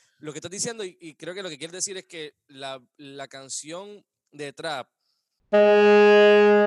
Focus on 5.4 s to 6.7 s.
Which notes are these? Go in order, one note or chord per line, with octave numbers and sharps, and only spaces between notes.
G#3